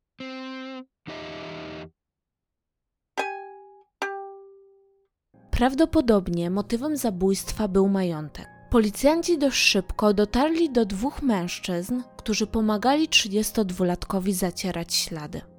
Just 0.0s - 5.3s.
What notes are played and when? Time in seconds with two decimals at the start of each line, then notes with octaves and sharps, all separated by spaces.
0.20 C4
1.07 E2 D#4 G4 D#5 E5
3.18 G4 G#5
4.02 G4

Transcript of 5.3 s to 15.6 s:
Prawdopodobnie motywem zabójstwa był majątek. Policjanci dość szybko dotarli do dwóch mężczyzn, którzy pomagali 32-latkowi zacierać ślady.